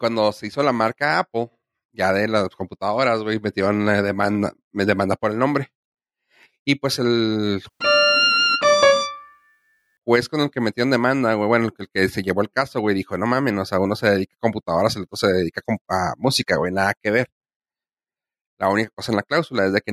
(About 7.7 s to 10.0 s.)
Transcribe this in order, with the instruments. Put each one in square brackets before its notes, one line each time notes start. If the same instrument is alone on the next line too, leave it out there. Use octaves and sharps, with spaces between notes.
[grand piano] D5 [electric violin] F6
[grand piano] D5 [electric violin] D6
[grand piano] C#5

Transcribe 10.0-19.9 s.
juez con el que metieron demanda, güey, bueno, el que, se llevó el caso, güey, dijo, no mames, o sea, uno se dedica a computadoras, el otro se dedica a música, güey, nada que ver. La única cosa en la cláusula es de que